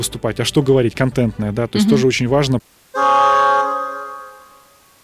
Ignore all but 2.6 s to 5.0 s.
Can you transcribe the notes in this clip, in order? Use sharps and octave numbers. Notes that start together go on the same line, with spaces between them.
C#4 G#4 C5